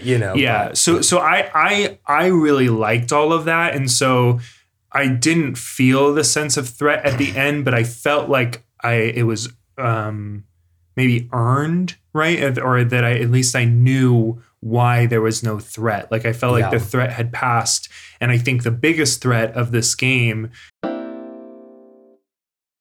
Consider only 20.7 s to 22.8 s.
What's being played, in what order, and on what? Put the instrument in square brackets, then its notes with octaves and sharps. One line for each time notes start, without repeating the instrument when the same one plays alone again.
[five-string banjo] A#3 C4 D4 E4 G4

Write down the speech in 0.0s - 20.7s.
You know. yeah but- so so i i i really liked all of that and so i didn't feel the sense of threat at the end but i felt like i it was um maybe earned right or that i at least i knew why there was no threat like i felt like the threat had passed and i think the biggest threat of this game